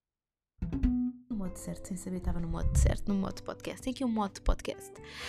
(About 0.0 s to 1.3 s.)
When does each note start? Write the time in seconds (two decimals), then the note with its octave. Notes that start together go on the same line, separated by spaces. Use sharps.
0.62 E3
0.72 C#4
0.83 B3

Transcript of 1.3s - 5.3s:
no modo certo, sem saber, estava no modo certo, no modo podcast. Tem aqui um modo podcast.